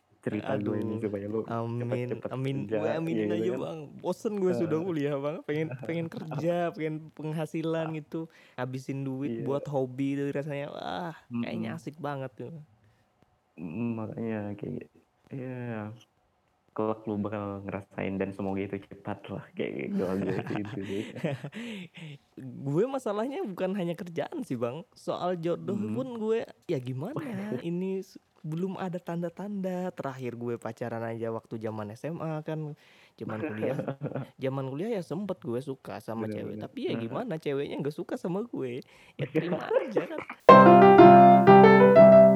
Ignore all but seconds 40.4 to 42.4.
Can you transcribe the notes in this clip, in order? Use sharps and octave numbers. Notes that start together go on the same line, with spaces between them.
C3 G3 C5
F4
G4
C3 G3 F4
C3 G3 G4
A4
B4
C3 G3 E5
E5